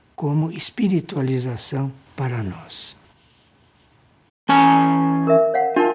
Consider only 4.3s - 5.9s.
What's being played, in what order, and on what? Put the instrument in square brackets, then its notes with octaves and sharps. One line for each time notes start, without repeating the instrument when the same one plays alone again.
[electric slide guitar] E3 C#4 G#5 [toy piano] A5
[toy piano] A#4 E5
C#5 F5 F#5
[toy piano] D4 A#4 A5 [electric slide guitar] F4